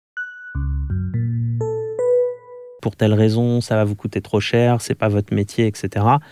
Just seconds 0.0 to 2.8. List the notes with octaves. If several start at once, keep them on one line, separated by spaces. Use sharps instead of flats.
F#6
C#2
F#2
A#2
A4
B4